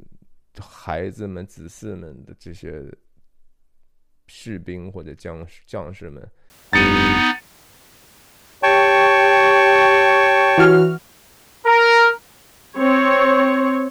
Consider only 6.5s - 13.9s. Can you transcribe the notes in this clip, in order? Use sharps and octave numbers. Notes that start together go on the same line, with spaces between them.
F1 G2 B3 D#4 A6 C#7 D#7
G4 C#5 G5 A5 C#6
E3 F#4 F6
A#4
C4 C#5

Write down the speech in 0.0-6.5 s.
孩子们、子嗣们的这些士兵或者将士将士们，